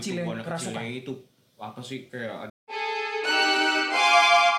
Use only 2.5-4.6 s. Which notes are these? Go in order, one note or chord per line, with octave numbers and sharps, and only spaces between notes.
G#4 A4
D#4 G4 E6 F#6 C#7
F5 G#5 C6 D6